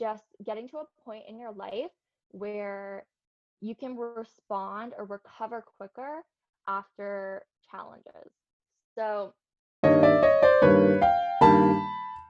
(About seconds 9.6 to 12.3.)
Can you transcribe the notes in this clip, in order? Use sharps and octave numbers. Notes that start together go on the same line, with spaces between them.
G2 D#3 G3 A#3 C#5 D#5
D5 E5
C#5 D#5
C5 D5
G2 D#3 G3 A#3 B4 C#5
F5 G5
G2 D#3 G3 A#3 A5 B5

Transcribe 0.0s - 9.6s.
just getting to a point in your life where you can respond or recover quicker after challenges. So